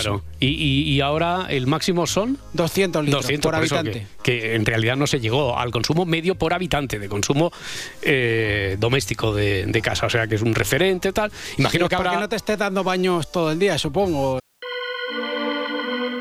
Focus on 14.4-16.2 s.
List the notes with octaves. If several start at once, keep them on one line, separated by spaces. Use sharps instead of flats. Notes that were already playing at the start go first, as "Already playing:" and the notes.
B4 C6
A#3 D4
B3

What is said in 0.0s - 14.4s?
eso. Y, y- y ahora el máximo son 200 litros 200 por habitante. que, que en realidad no se llegó al consumo medio por habitante, de consumo eh, doméstico de, de casa. O sea que es un referente, tal. Imagino Sí, que para que no te estés dando baños todo el día, supongo.